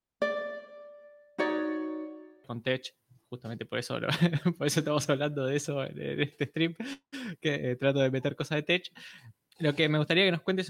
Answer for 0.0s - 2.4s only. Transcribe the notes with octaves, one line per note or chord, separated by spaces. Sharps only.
D5
D#4 F#4 C#5 D5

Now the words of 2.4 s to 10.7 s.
con Tech, justamente por eso, por eso estamos hablando de eso, de, este stream, que trato de meter cosas de Tech, lo que me gustaría que nos cuentes